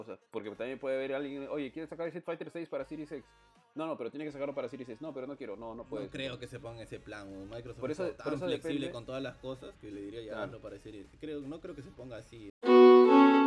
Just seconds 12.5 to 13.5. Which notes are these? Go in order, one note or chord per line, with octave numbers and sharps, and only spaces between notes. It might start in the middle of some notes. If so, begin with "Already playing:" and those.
B3 F#4
C#4 A4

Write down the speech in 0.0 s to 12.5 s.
O sea, porque también puede haber alguien, oye, ¿quieres sacar Street Fighter 6 para Series X? No, no, pero tiene que sacarlo para Series S. No, pero no quiero, no, no puede. No creo que se ponga ese plan. Microsoft Por eso- es tan por eso flexible depende- con todas las cosas que le diría ya hazlo para serie. Creo, no creo que se ponga así.